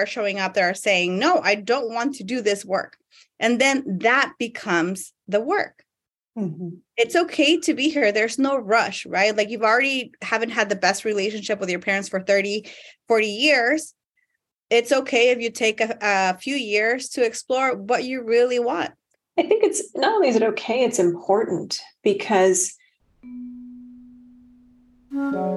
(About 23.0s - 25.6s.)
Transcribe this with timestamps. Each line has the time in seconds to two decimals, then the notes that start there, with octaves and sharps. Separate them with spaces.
23.23 B3
25.12 C#4
25.33 F#3 G#4 C#5 D5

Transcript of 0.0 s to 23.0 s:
are showing up that are saying, no, I don't want to do this work. And then that becomes the work. Mm-hmm. It's okay to be here. There's no rush, right? Like you've already haven't had the best relationship with your parents for 30, 40 years. It's okay if you take a, a few years to explore what you really want. I think it's not only is it okay, it's important because